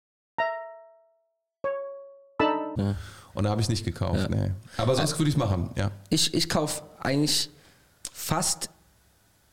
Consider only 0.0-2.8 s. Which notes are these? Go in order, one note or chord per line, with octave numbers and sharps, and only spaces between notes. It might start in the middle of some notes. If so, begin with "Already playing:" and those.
E5 A#5
C#5
D4 D#4 A4 A5 B5 E6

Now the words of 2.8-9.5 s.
nicht, ja. Und da habe ich nicht gekauft. Nee. Aber sonst würde ich es machen, ja. Ich, ich kaufe eigentlich fast.